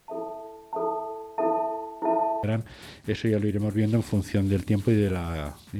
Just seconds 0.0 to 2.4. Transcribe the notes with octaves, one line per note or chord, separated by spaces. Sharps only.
E4 A4 E5 A5
E4 A4 E5 A5
E4 A4 E5 A5
E4 A4 E5 A5